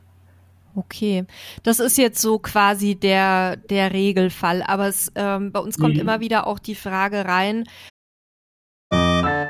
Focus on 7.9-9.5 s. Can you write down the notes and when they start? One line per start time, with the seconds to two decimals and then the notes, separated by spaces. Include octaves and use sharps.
8.92 F2 D#5 D6
9.23 D3 E6 A6